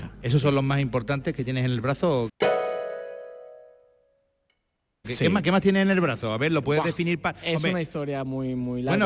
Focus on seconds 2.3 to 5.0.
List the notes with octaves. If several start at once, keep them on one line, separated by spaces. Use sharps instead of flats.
A4 B4 C#5 D#5 E5 F#5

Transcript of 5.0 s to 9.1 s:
¿Qué, Sí. qué más, qué más tienes en el brazo? A ver, ¿lo puedes Buah, definir para...? Es una historia muy, muy larga.